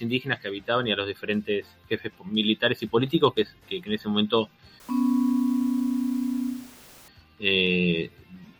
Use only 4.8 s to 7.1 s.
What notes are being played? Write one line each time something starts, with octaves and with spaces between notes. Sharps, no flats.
B3 C#4